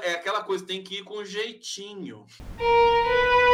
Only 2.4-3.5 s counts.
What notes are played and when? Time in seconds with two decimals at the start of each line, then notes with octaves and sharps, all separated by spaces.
2.60 A#4
3.08 B4